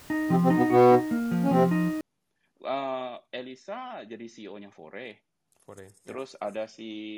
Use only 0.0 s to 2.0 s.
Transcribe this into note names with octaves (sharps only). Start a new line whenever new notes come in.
D#4
C3 F3 C4
C3 C4
D#4
B2 B3
B2 B3 F#4
D#4
A#3
F3
C#4
C3 F3 C4
D#4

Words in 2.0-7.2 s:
Uh, Elisa jadi CEO-nya Fore. Fore. Terus yeah. ada si